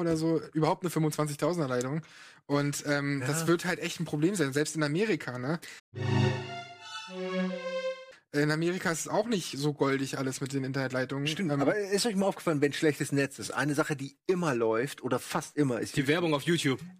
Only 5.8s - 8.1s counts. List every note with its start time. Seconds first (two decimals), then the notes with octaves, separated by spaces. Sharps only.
5.92 G#2 C3 F#4 A5 A#5
6.32 F5
6.76 A5 E6 F#6 A6
7.06 F#3 C#5
7.41 C5